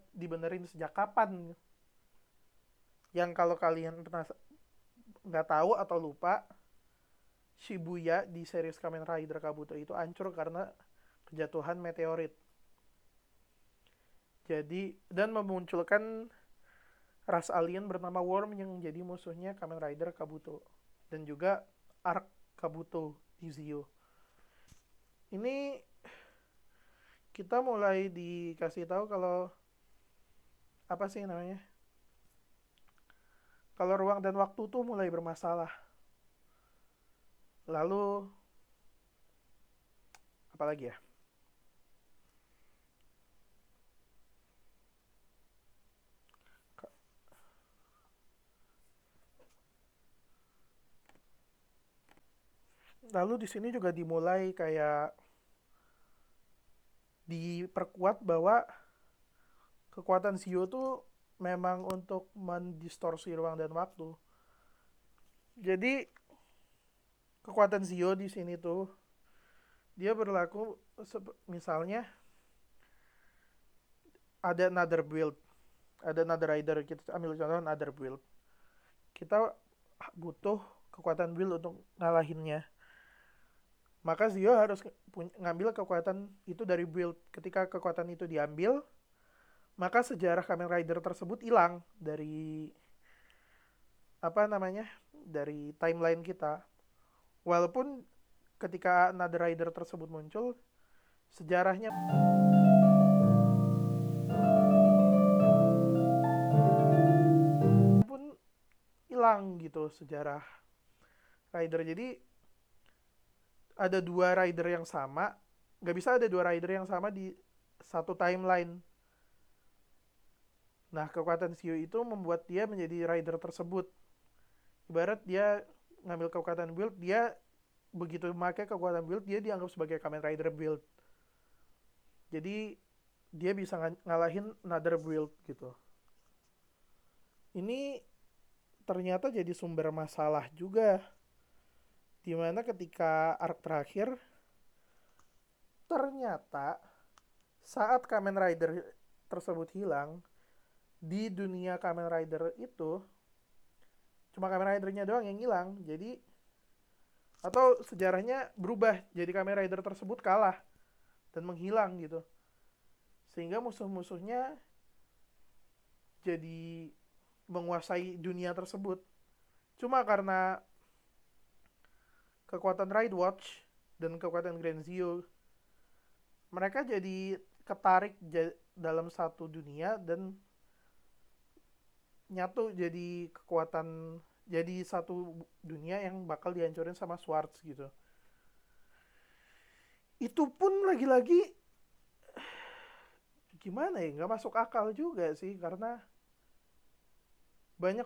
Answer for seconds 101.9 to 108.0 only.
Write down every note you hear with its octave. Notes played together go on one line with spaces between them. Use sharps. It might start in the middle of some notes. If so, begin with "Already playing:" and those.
Already playing: F3 A3 D4 G5 A5
D3 G3 C4 F5
F5
E5
D5
D5
A#2 F3 A#3 D4
G2 F3 A3 D4 F5
E5
D5
E5
D5
C5
D5
C3 E3 A3 E5
F5
A5
D3 A3 D4 F5
G4
E4
F4
F4
A#2 G3 D4 G4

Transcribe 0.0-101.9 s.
dibenerin sejak kapan? Yang kalau kalian pernah nggak tahu atau lupa Shibuya di series Kamen Rider Kabuto itu hancur karena kejatuhan meteorit jadi dan memunculkan ras alien bernama Worm yang jadi musuhnya Kamen Rider Kabuto dan juga Arc Kabuto di. Ini kita mulai dikasih tahu kalau apa sih namanya? Kalau ruang dan waktu tuh mulai bermasalah. Lalu apalagi ya? lalu di sini juga dimulai kayak diperkuat bahwa kekuatan Zio tuh memang untuk mendistorsi ruang dan waktu. Jadi kekuatan Zio di sini tuh dia berlaku misalnya ada another build, ada another rider kita ambil contoh another build. Kita butuh kekuatan build untuk ngalahinnya maka Zio harus ngambil kekuatan itu dari build. Ketika kekuatan itu diambil, maka sejarah Kamen Rider tersebut hilang dari apa namanya? dari timeline kita. Walaupun ketika Another Rider tersebut muncul, sejarahnya